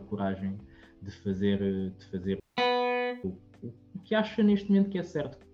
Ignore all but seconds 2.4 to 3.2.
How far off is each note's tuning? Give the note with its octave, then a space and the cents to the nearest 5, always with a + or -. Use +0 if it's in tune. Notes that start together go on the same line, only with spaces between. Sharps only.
B3 -5